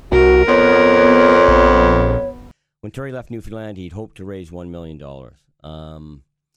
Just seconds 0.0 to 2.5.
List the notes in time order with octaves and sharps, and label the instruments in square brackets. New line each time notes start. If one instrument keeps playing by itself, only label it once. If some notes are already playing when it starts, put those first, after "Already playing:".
[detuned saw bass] C2 [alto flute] F#4 [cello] A#4
[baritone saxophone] F2 [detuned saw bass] B3 [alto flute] C#5
[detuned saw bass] A#1 [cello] B3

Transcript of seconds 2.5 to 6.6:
when Terry left Newfoundland, he'd hoped to raise one million dollars. Um,